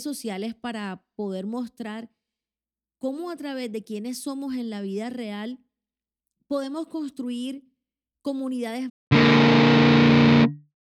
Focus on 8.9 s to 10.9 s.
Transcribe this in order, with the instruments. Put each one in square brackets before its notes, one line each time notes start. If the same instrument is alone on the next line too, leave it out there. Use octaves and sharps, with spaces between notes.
[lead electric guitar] D3 A#3